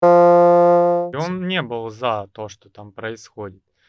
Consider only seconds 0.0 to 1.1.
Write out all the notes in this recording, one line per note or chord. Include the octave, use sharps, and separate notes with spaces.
F3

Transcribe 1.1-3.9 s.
И он не был за то, что там происходит.